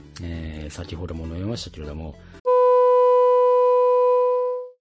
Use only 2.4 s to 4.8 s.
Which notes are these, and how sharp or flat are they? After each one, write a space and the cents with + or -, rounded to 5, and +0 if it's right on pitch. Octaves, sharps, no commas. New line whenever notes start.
B4 +10